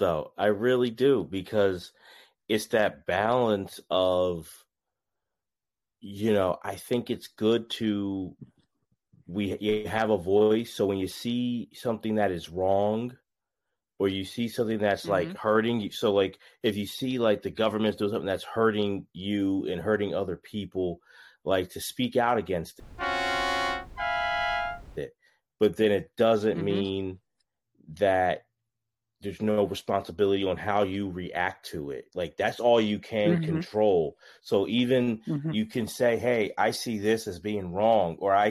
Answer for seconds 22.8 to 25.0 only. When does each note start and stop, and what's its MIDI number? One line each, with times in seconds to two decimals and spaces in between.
23.00 23.80 60
23.00 23.80 61
23.00 23.80 65
23.00 23.80 66
23.98 24.74 76
23.98 24.74 77
23.98 24.74 80
23.98 24.74 83